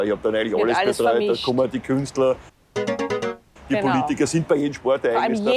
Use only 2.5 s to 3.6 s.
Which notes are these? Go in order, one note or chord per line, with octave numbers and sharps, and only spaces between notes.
G#3 B3
A#3 C#4
A#3 C#4
G#3 B3
F#3 A#3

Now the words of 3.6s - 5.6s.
die Genau. Politiker sind bei jedem allem Sportereignis dabei.